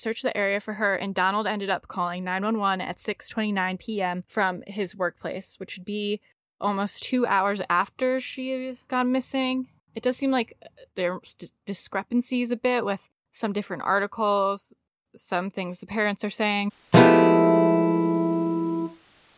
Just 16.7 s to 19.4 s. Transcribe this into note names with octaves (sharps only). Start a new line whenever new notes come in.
F3 G#3 A3 B3 E4 G4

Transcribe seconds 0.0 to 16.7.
searched the area for her, and Donald ended up calling 911 at 6:29 p.m. from his workplace, which would be almost two hours after she got missing. It does seem like there's discrepancies a bit with some different articles some things the parents are saying.